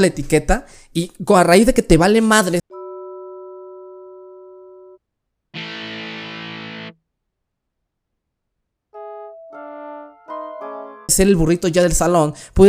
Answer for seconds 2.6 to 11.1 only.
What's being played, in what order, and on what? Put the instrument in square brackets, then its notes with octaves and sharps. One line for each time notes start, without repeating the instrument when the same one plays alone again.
[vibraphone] F#4 D5 B5 E6
[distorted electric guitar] E3 A3
[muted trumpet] G#4 [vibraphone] E5
[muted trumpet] D4 [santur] A4 F5
[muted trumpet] D#4 [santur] B4 C6 [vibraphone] D#5 E5
[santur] A3 G#4 D6 [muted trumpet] C#4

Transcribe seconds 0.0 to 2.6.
la etiqueta y a raíz de que te vale madre